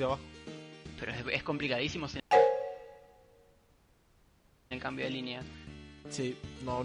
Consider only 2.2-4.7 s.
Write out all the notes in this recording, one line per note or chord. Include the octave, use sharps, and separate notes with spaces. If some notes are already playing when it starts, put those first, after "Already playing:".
A#4 C5 C#5 F#5 G#5